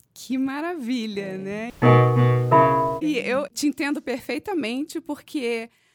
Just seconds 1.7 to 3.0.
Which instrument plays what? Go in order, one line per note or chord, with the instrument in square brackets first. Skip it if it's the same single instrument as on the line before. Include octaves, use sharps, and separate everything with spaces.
[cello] B2 [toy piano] D#4 A#4 D#5 G#5
[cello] B2
[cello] C#3 [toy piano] E4 A#4 E5 B5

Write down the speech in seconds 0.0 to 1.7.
Que maravilha, é, né?